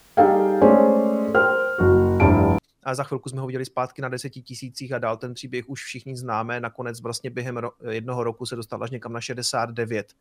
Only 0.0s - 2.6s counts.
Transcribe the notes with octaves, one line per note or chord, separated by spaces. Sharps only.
G3 D#4 G#4 A4 F5 G5
G#3 A3 C#4 G#4 C5 D5
A#4 C5 G5 F6
F#1 F#4
F1 G2 E4 A5 D7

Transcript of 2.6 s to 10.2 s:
a za chvilku jsme ho viděli zpátky na deseti tisících a dál ten příběh už všichni známe. Nakonec vlastně během ro- jednoho roku se dostal až někam na 69.